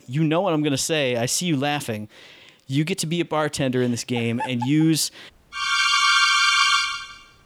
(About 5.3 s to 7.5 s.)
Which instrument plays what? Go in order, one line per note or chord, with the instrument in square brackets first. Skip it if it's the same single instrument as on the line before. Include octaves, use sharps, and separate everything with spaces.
[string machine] C#6 D6 F6 G6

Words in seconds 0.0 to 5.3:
You know what I'm going to say. I see you laughing. You get to be a bartender in this game and use